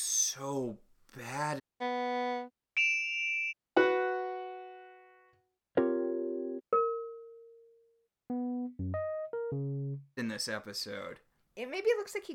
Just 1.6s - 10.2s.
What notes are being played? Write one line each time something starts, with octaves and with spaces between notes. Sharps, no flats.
B3
D7 E7 F7
F#4 B4 F#5
C4 F4 G4 A#4 C#5
A#4
B3
F#2
D#5
A#4
C#3